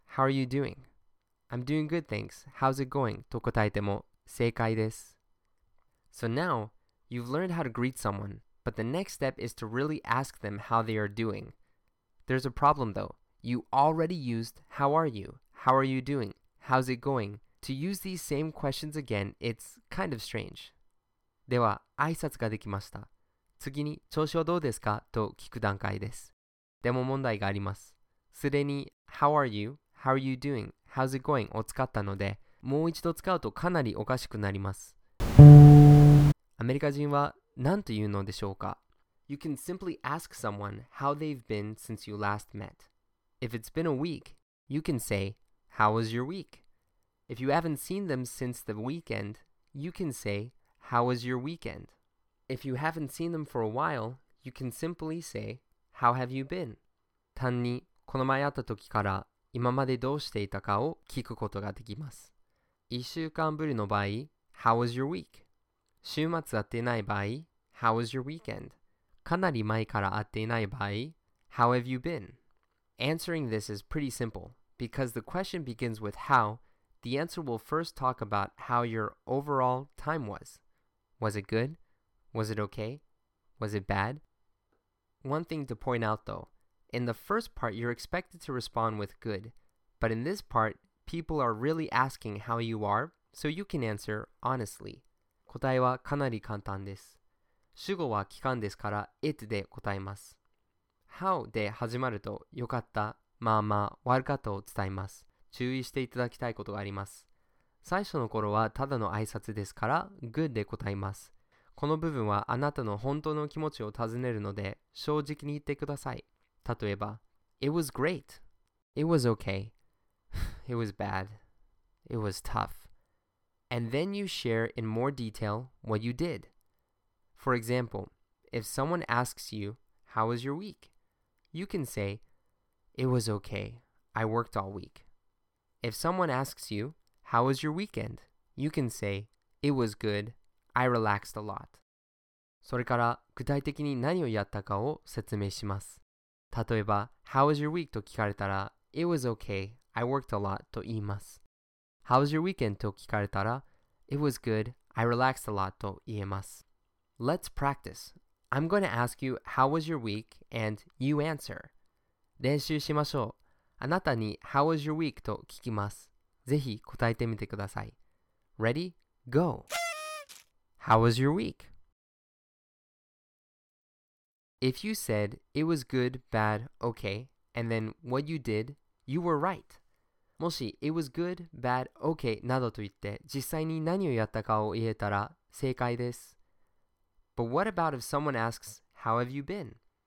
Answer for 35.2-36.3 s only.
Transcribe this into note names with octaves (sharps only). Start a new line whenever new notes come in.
D3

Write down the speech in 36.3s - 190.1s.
アメリカ人は何と言うのでしょうか You can simply ask someone how they've been since you last met. If it's been a week, you can say, How was your week? If you haven't seen them since the weekend, you can say, How was your weekend? If you haven't seen them for a while, you can simply say, How have you been? 単にこの前会った時から今までどうしていたかを聞くことができます。一週間ぶりの場合、How was your week? 週末会っていない場合、How was your weekend? かなり前から会っていない場合、How have you been? Answering this is pretty simple because the question begins with how. The answer will first talk about how your overall time was. Was it good? Was it okay? Was it bad? One thing to point out though in the first part, you're expected to respond with good, but in this part, people are really asking how you are, so you can answer honestly. 答えはかなり簡単です。主語は期間ですから it で答えます。how で始まると良かった、 まあまあ悪かったを伝えます。注意していただきたいことがあります。最初の頃はただの挨拶ですから good で答えます。この部分はあなたの本当の気持ちを尋ねるので、正直に言ってください。例えば、It was great. It was okay. It was bad. It was tough. And then you share in more detail what you did. For example, if someone asks you, How was your week? You can say, It was okay. I worked all week. If someone asks you, How was your weekend? You can say, It was good. I relaxed a lot. それから具体的に何をやったかを説明します。例えば、How was your week? と聞かれたら、It was okay. I worked a lot と言います。How was your weekend? と聞かれたら、It was good. I relaxed a lot と言えます。Let's practice. I'm going to ask you, How was your week? and you answer. 練習しましょう。あなたに How was your week? と聞きます。ぜひ答えてみてください。Ready? Go! How was your week? If you said it was good, bad, okay, and then what you did, you were right. もし it was good, bad, okay などと言って実際に何をやったかを言えたら正解です。But what about if someone asks, How have you been?